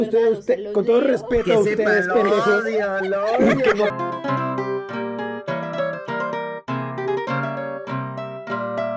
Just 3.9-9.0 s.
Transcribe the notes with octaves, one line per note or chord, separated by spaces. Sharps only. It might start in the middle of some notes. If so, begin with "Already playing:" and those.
Already playing: C3 F3 G#3 C4
F4
E4
C3 G3 C4 C#4
E4
G4
A#2 G3 A#3
G#4
E3 G3 A#3 C#5
E5
E5
C#5
C5
E3 G3 A#3 A#4
C5
A#4
C3 E3 A#3 G#4
G4
G#4
A#4
C#3 G3 A#3 C5
E5
C#5
C3 E3 G3 A#3
E5
A#2 G3 A#3
E5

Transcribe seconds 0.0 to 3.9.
verdad, ustedes, o sea, usted- con todo respeto Que a ustedes, lo odio, lo odio que no